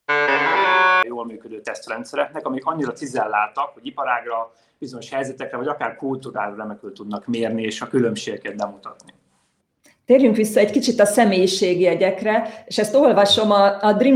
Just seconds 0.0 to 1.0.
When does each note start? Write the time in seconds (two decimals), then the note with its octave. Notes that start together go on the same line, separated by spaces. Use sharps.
0.09 D3
0.27 C#3
0.37 D3
0.46 E3
0.55 G3
0.64 F#3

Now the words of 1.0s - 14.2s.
jól működő tesztrendszereknek, amik annyira cizelláltak, hogy iparágra bizonyos helyzetekre, vagy akár kultúrára remekül tudnak mérni, és a különbségeket bemutatni. Térjünk vissza egy kicsit a személyiségjegyekre, és ezt olvasom, a, a Dream